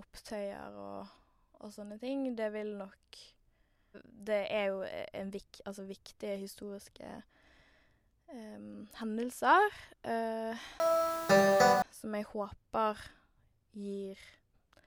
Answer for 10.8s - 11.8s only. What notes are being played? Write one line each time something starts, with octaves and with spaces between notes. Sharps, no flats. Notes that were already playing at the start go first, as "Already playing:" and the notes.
Already playing: E4
G3
B3